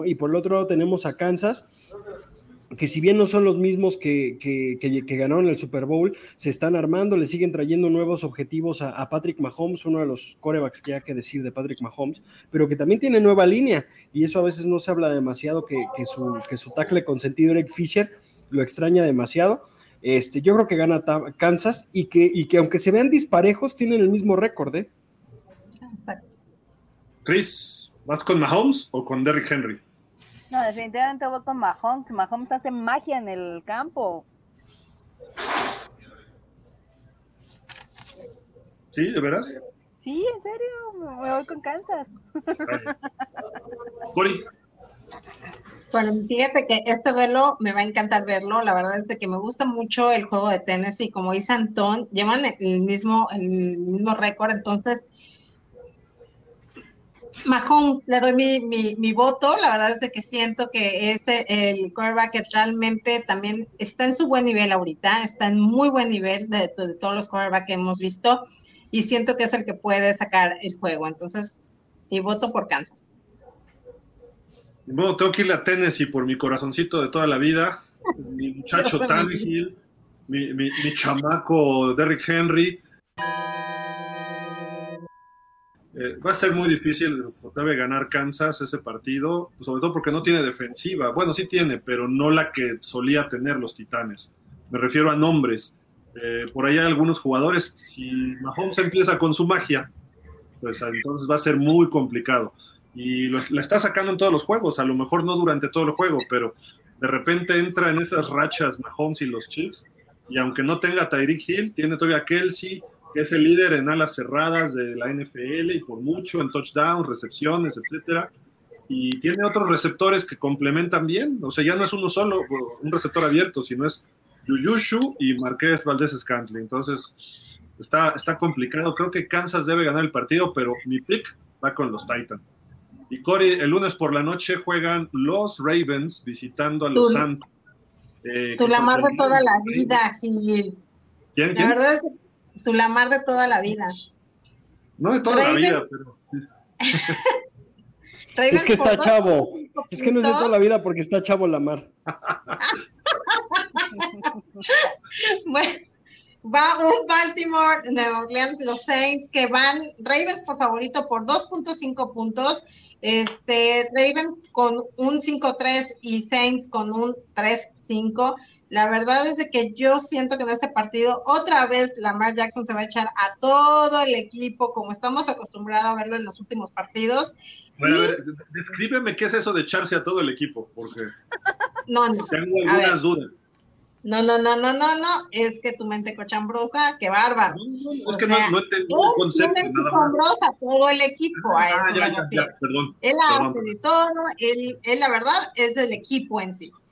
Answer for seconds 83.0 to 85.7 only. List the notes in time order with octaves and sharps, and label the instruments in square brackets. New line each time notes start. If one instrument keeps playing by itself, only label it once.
[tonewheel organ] E3 F3 [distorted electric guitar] D#5 [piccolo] G5 [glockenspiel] B5 G#6